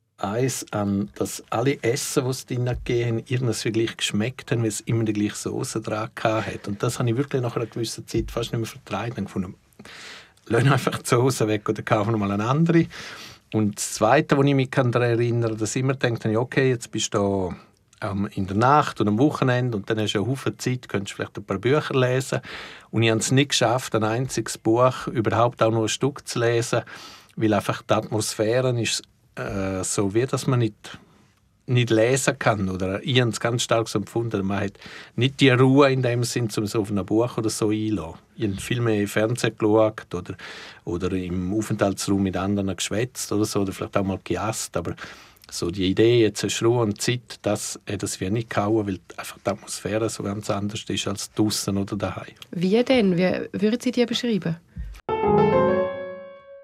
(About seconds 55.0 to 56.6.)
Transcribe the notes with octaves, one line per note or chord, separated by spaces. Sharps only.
A4
F#2 D#3 G#3 G#4
A4
G#2 F#3 C4 C5
C#5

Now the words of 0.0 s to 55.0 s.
Eins an, dass alle Essen, die es drin gegeben irgendwie gleich geschmeckt haben, weil es immer die gleiche Soße dran hat. Und das habe ich wirklich nach einer gewissen Zeit fast nicht mehr vertragen. Ich gefunden, lass einfach die Soße weg oder kaufen wir mal eine andere. Und das Zweite, was ich mich daran erinnere, dass ich immer denke, okay, jetzt bist du ähm, in der Nacht und am Wochenende und dann hast du eine Haufen Zeit, könntest vielleicht ein paar Bücher lesen. Und ich habe es nicht geschafft, ein einziges Buch überhaupt auch nur ein Stück zu lesen, weil einfach die Atmosphäre ist äh, so, wie dass man nicht nicht lesen kann. Oder ich habe es ganz stark so empfunden, man hat nicht die Ruhe in dem Sinn, um so auf ein Buch oder so einzulassen. Ich habe viel mehr Fernsehen geschaut oder, oder im Aufenthaltsraum mit anderen geschwätzt oder so, oder vielleicht auch mal gejasst, aber so die Idee, jetzt hast Ruhe und Zeit, das hat es wie nicht gehauen, weil einfach die Atmosphäre so ganz anders ist als draußen oder daheim. Wie denn? Wie würden Sie die beschreiben?